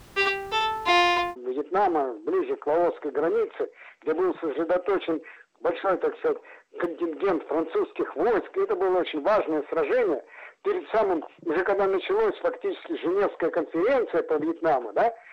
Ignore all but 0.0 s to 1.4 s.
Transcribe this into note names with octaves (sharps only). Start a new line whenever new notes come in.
G4
A4
F4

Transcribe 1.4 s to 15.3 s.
Вьетнама, ближе к лаосской границе, где был сосредоточен большой, так сказать, контингент французских войск. И это было очень важное сражение– перед самым, уже когда началась фактически Женевская конференция по Вьетнаму, да,